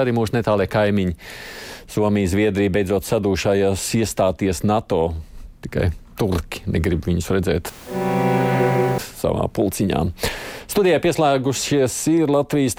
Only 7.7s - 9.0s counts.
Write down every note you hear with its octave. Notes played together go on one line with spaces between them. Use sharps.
C3 F#3 G3 B3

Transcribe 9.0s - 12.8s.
savā pulciņā. Studijā pieslēgušies ir Latvijas